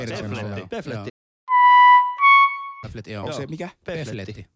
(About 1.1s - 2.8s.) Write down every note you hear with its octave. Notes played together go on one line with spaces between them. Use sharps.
B5
C#6